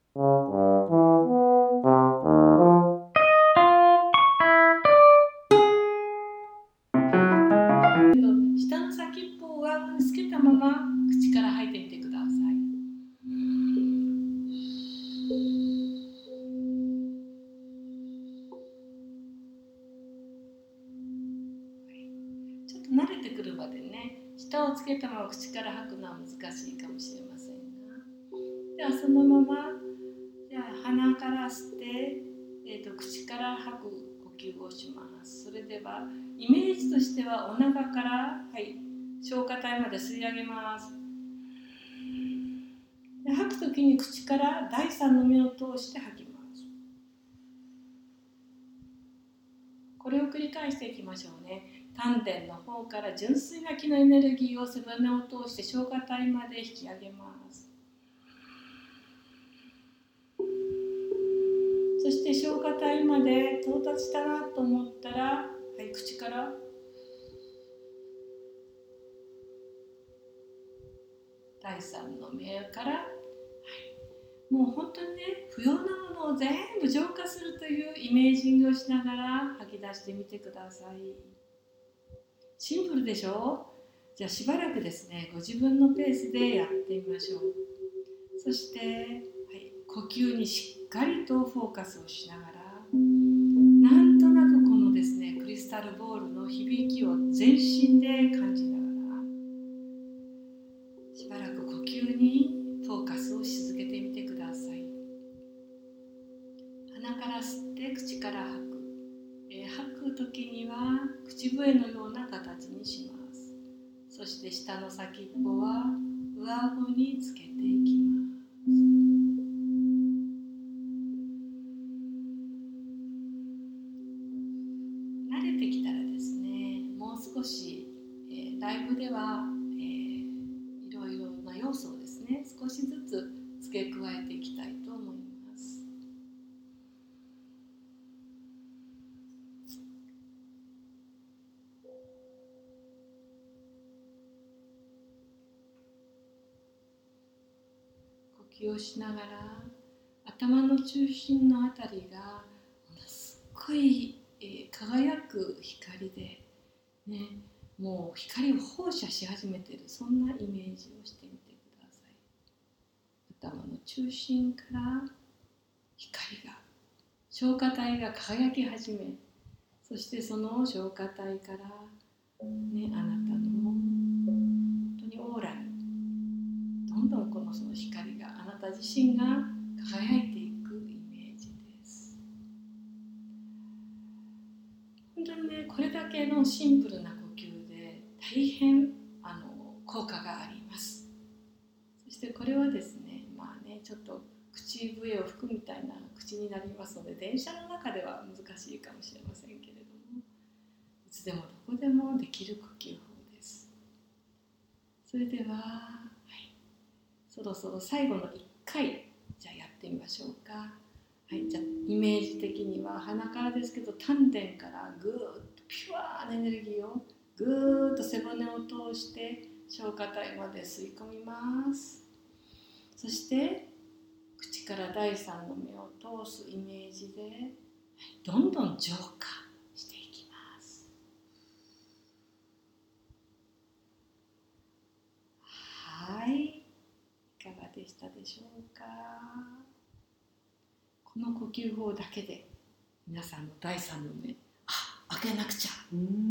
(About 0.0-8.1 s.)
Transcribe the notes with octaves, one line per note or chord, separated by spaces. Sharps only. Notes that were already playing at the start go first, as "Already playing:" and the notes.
C#3
G2
E3
B3
C3
D#2
F3
D#5
F4
C#6
E4
D5
G#4
C3
F#3
E4
G#3
C#3
F5
E3